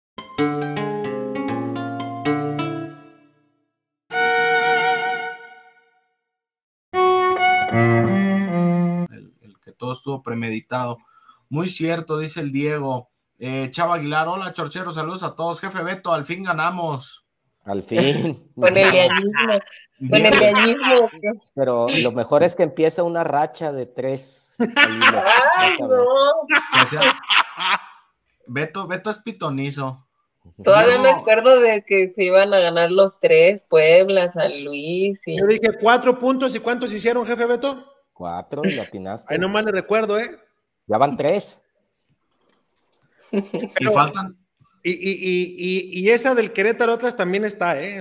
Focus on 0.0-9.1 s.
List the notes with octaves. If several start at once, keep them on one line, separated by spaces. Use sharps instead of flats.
C6
D3
G5
G#3
C3
C#4
A#2
F4
C6
D3
E4
A#4 F#5
F#4
F#5
A#2
G3
F3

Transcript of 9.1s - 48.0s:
El, que todo estuvo premeditado. Muy cierto, dice el Diego. Eh, Chava Aguilar, hola Chorchero, saludos a todos. Jefe Beto, al fin ganamos. Al fin. Con el Con el Pero lo mejor es que empieza una racha de tres. Ay, no. Beto, Beto es pitonizo. Todavía me acuerdo de que se iban a ganar los tres, Puebla, San Luis. Yo dije cuatro puntos y cuántos hicieron, jefe Beto? Cuatro y latinaste. Ahí nomás le recuerdo, ¿eh? Ya van tres. y faltan. Y, y, y, esa del Querétaro otras también está, ¿eh?